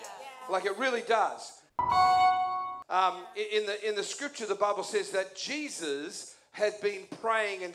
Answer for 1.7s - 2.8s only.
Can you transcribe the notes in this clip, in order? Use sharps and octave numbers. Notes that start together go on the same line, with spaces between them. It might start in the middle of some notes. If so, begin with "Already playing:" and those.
B5
F#5 C#6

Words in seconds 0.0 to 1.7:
Yeah. Like it really does.